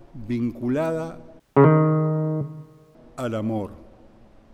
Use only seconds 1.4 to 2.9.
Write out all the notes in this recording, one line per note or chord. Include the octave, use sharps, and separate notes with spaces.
C#3
D#3